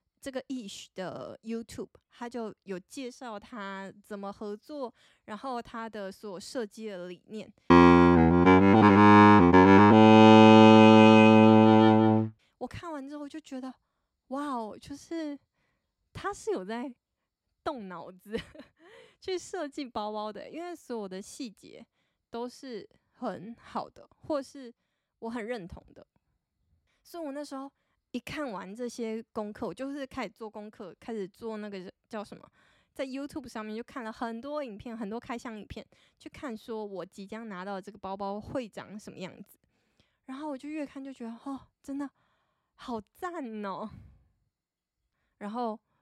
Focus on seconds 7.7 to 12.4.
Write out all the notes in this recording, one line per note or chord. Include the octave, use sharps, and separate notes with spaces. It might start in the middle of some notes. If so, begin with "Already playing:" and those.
Already playing: F2
E2
F2
F#2
G2
A2
G#2
G2
G#2
F2
F#2
G2
G#2
A2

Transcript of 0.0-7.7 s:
这个 Ish 的 YouTube，他就有介绍他怎么合作，然后他的所设计的理念。